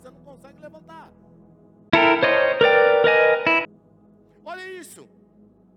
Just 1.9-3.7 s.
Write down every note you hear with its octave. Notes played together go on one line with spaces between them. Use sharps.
E4 A4 A#4 G5
C5 C#5 D#5 C6
A#4 B4 D5 G5
A#4 B4 D#5 G#5
E4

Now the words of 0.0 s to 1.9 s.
você não consegue levantar.